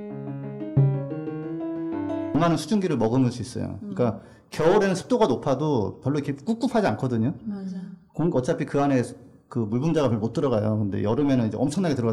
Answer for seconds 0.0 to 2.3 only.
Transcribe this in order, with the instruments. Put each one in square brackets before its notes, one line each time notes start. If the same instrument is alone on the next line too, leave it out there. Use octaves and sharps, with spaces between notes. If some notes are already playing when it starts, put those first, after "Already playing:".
Already playing: [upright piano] G#3
C#3
C#3
G#3
D#4
[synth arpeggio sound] C#3 [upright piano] G3
[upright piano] C#4
D#3
D#3
E3
E4
E3
G2
E4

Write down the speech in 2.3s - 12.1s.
많은 수증기를 머금을 수 있어요. 그러니까 겨울에는 습도가 높아도 별로 이렇게 꿉꿉하지 않거든요. 맞아. 공 어차피 그 안에 그물 분자가 별로 못 들어가요. 근데 여름에는 이제 엄청나게 들어갈